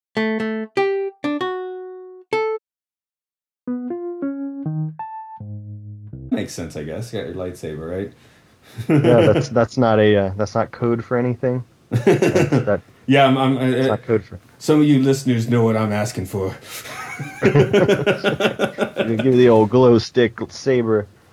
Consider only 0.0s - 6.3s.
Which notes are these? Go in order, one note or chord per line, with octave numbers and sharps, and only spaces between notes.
A3
A3
G4
D4
F#4
A4
B3
F4
C#4
D#3
A5
G#2
C2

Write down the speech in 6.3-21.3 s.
makes sense, I guess. You got your lightsaber, right? Yeah, that's that's not a uh, that's not code for anything. That's, that, Yeah, I'm. I'm uh, not code for. some of you listeners know what I'm asking for. Give the old glow stick saber.